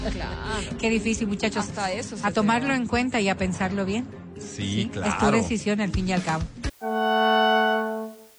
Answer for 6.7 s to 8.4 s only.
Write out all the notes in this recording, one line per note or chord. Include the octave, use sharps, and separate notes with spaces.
A3 F#5